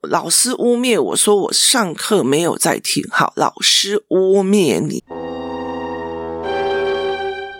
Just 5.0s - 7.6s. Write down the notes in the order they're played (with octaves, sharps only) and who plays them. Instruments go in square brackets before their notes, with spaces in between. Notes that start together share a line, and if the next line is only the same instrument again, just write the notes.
[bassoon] E2 [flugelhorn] C4 [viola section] A#5
[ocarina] G4 [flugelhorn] C#5 [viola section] G5